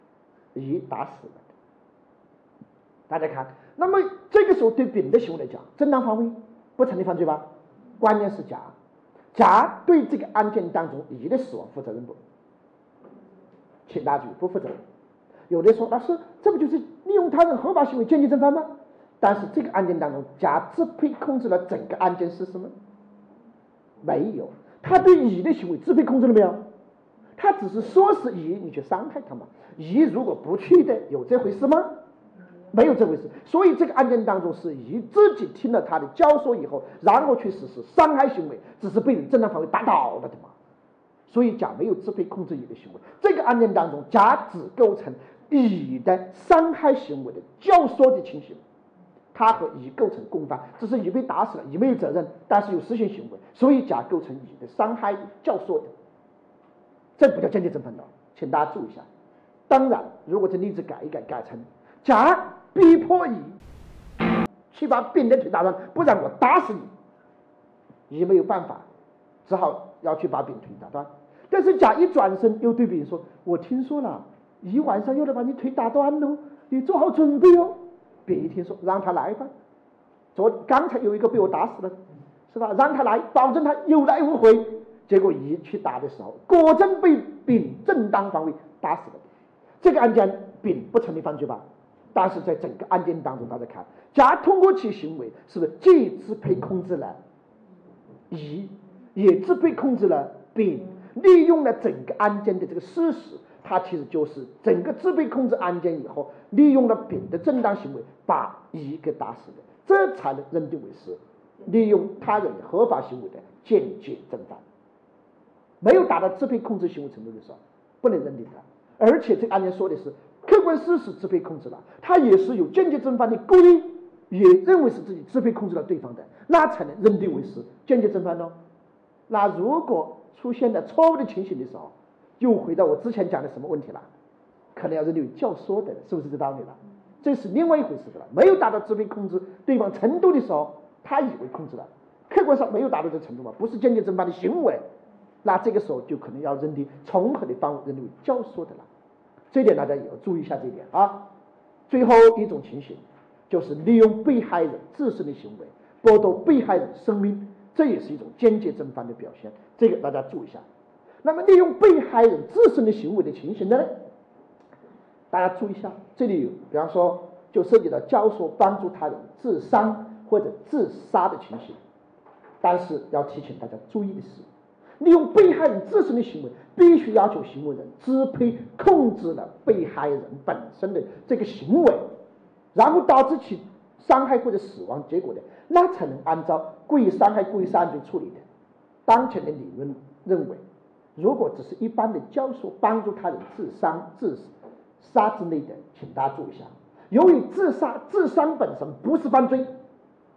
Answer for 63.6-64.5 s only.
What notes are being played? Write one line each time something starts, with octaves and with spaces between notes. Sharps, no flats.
A2 F3 A#3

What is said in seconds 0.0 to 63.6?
乙打死了。大家看，那么这个时候对丙的行为来讲，正当防卫不成立犯罪吧？关键是甲，甲对这个案件当中乙的死亡负责任不？请大家注意，不负责任。有的说，老师，这不就是利用他人合法行为间接正犯吗？但是这个案件当中，甲支配控制了整个案件事实吗？没有，他对乙的行为支配控制了没有？他只是说是乙，你去伤害他嘛？乙如果不去的，有这回事吗？没有这回事。所以这个案件当中是乙自己听了他的教唆以后，然后去实施伤害行为，只是被人正当防卫打倒了的嘛。所以甲没有支配控制乙的行为。这个案件当中，甲只构成乙的伤害行为的教唆的情形。他和乙构成共犯，只是乙被打死了，乙没有责任，但是有实行行为，所以甲构成乙的伤害教唆的，这不叫间接正犯的，请大家注意一下。当然，如果这例子改一改，改成甲逼迫乙